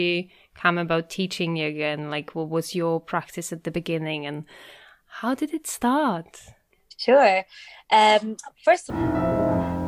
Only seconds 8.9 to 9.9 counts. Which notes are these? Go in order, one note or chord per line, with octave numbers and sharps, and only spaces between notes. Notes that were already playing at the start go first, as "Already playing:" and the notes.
Already playing: F1 A2
B1
F3 E5
G#3
F2